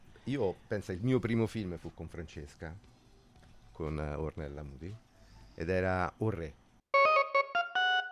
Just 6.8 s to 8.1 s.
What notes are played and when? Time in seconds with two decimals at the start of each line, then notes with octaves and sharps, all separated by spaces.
6.94 C#5
7.05 D#5
7.16 C#5
7.35 C#5
7.55 F5
7.75 F#5